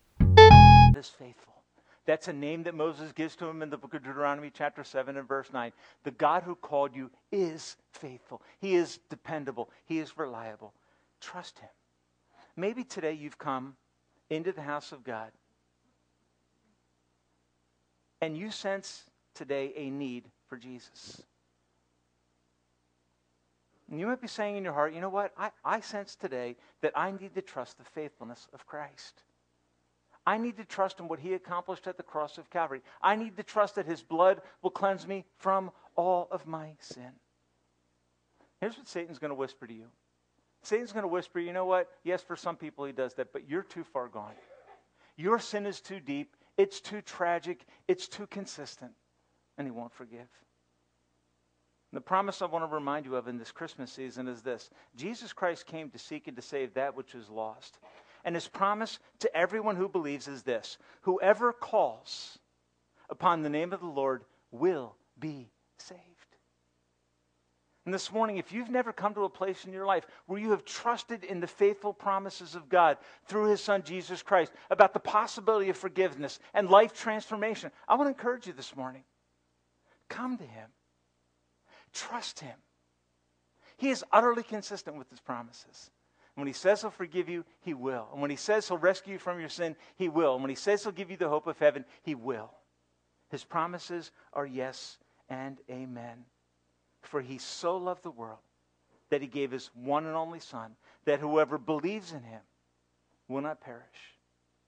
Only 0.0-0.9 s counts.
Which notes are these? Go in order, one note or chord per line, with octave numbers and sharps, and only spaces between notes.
F#2
A4
E1 G#5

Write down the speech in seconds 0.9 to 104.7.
is faithful. That's a name that Moses gives to him in the book of Deuteronomy, chapter 7 and verse 9. The God who called you is faithful, He is dependable, He is reliable. Trust Him. Maybe today you've come into the house of God and you sense today a need for Jesus. And you might be saying in your heart, you know what? I, I sense today that I need to trust the faithfulness of Christ. I need to trust in what he accomplished at the cross of Calvary. I need to trust that his blood will cleanse me from all of my sin. Here's what Satan's going to whisper to you Satan's going to whisper, you know what? Yes, for some people he does that, but you're too far gone. Your sin is too deep, it's too tragic, it's too consistent, and he won't forgive. And the promise I want to remind you of in this Christmas season is this Jesus Christ came to seek and to save that which is lost. And his promise to everyone who believes is this whoever calls upon the name of the Lord will be saved. And this morning, if you've never come to a place in your life where you have trusted in the faithful promises of God through his son Jesus Christ about the possibility of forgiveness and life transformation, I want to encourage you this morning. Come to him. Trust him. He is utterly consistent with his promises. When he says he'll forgive you, he will. And when he says he'll rescue you from your sin, he will. And when he says he'll give you the hope of heaven, he will. His promises are yes and amen. For he so loved the world that he gave his one and only Son, that whoever believes in him will not perish,